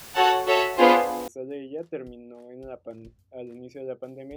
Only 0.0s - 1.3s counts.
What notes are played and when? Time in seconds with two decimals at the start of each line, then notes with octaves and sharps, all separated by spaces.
0.15 F#4 A4 C#5 F#5 A5
0.47 F#4 A4 C#5 E5
0.78 B3 D4 F4 G#4 C5